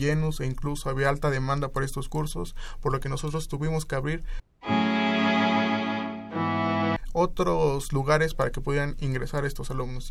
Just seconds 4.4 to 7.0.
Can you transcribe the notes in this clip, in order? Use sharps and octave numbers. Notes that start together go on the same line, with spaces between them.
A2 F#3 C#4 E4 G#4
G#2 E3 B3 E4